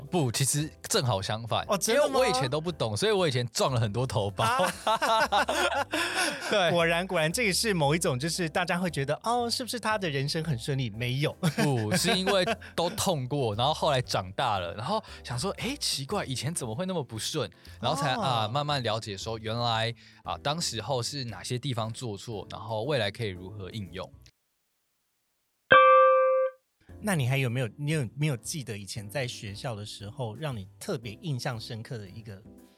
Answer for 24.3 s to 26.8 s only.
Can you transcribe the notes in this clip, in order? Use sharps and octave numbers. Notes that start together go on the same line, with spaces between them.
C5 D6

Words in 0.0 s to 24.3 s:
不，其实正好相反哦，因为我以前都不懂，所以我以前撞了很多头包。对，果然果然，这个是某一种，就是大家会觉得哦，是不是他的人生很顺利？没有，不是因为都痛过，然后后来长大了，然后想说，哎，奇怪，以前怎么会？那么不顺，然后才啊慢慢了解说原来啊当时候是哪些地方做错，然后未来可以如何应用。